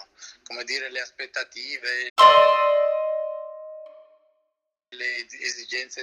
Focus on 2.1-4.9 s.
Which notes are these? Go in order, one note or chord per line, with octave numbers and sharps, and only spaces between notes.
D5 D#5 C6 E6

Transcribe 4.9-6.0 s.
le esigenze